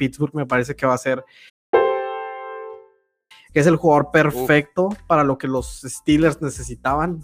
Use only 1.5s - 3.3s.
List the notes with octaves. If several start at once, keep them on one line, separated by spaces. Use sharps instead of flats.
G4 A4 C5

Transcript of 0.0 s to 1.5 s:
Pittsburgh me parece que va a ser,